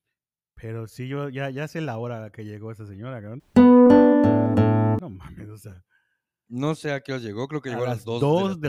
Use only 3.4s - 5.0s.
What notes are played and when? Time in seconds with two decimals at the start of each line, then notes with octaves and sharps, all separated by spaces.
3.56 B3
3.90 D4
4.24 A2
4.57 A2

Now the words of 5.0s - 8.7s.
No mames, o sea. No sé a qué hora llegó, creo que a llegó a las 2 dos de